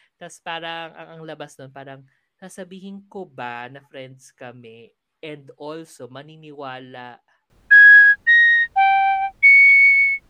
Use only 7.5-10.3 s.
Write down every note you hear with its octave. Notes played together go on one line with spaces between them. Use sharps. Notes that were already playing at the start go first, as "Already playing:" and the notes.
G#6
A#6
G5
C#7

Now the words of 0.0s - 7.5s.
Tapos parang ang, ang labas doon parang sasabihin ko ba na friends kami and also maniniwala